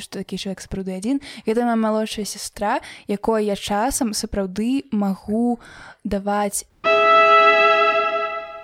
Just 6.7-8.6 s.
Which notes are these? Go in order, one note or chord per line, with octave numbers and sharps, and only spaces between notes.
G#4 E5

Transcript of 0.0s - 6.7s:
что такі чалавек сапраўды адзін гэта моя малодшая сестра якой я часам сапраўды магу даваць